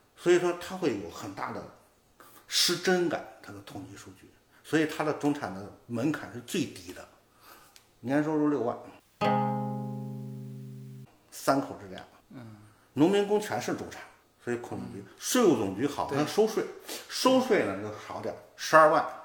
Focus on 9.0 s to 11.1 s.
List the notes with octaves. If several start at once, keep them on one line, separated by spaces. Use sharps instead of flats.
C3 G#3